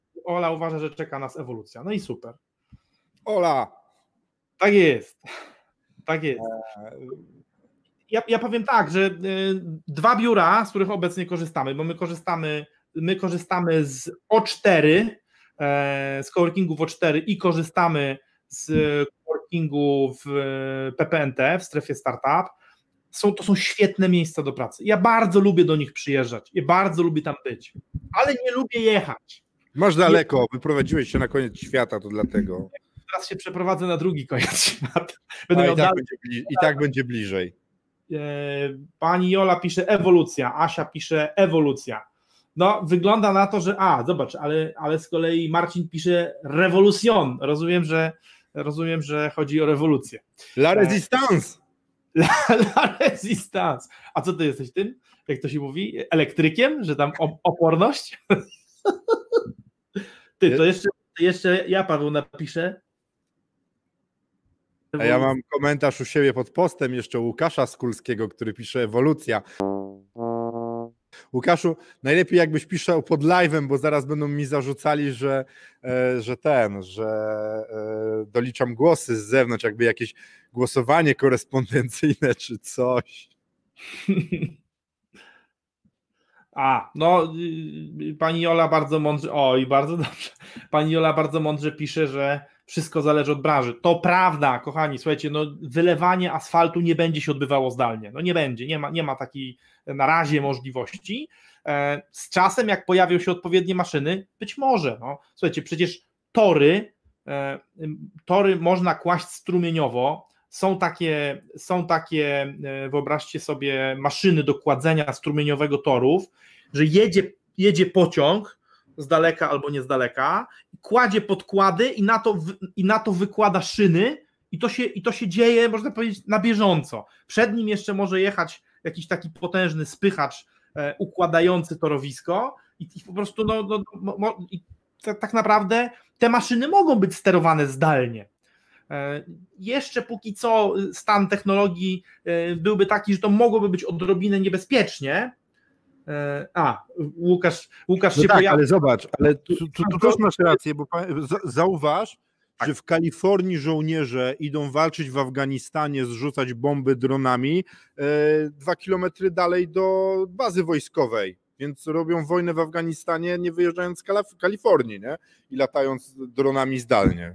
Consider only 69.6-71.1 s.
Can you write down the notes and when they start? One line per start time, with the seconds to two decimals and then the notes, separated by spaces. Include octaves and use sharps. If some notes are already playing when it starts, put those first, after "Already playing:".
Already playing: G2
70.18 A#2
70.52 A#2